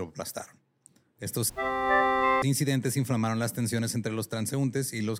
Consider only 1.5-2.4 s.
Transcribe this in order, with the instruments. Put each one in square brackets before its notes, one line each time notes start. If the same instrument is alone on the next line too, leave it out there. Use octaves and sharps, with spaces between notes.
[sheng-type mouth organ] C4 G4 E5
D5
C5